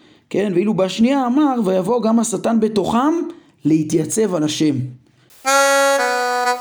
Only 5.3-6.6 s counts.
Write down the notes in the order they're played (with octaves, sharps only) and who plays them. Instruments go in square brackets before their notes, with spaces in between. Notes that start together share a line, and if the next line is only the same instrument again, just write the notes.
[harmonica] C#4
B3
B3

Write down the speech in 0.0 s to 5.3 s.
כן, ואילו בשנייה אמר, ויבוא גם השטן בתוכם להתייצב על השם.